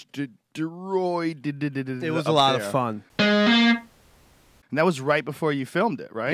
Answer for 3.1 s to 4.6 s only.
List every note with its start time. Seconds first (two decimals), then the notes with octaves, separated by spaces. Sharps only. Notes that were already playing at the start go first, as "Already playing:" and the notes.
3.20 G#3
3.46 A#3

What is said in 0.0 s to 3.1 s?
destroyed. It was a lot of fun.